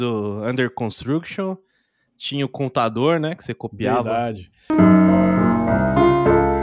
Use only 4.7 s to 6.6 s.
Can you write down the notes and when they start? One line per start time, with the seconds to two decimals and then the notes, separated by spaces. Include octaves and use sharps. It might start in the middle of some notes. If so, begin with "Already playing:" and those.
Already playing: D#4
4.78 F#2
5.07 F#1
5.37 A#2
5.67 C2
5.96 C#3 F4
6.26 C#2 A4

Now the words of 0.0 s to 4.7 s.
do Under Construction, tinha o contador, né, que você copiava. Verdade.